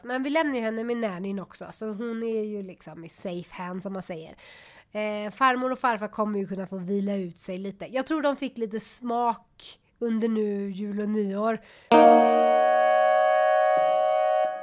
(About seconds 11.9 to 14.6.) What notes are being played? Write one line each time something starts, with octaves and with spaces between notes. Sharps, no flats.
A#3 D#4 C#5 D#5 F#5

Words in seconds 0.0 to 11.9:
Men vi lämnar ju henne med nannyn också, så hon är ju liksom i safe hand som man säger. Eh, farmor och farfar kommer ju kunna få vila ut sig lite. Jag tror de fick lite smak under nu jul och nyår